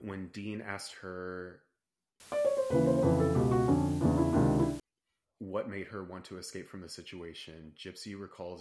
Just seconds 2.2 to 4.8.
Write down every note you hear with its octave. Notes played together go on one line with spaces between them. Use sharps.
D5
C#5
C5
D#2 C#3 E3 B4
C5
C5
F2 C#3 E3 B4
A4
C#2 B2 G4
F#4
F2 D3 C#4
E2 C#3 E3 D4
E4
C#2 C3 D#3 D4
E4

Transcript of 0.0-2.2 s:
when Dean asked her